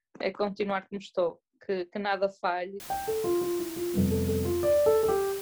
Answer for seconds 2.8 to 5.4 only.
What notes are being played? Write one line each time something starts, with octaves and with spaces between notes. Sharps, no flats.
G5
A4
F4
F4
E4
F4
F2 C3 G3 B3
A4
A4
F4
D5
A4
A4
G4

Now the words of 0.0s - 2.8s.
É continuar como estou, que, que, nada falhe,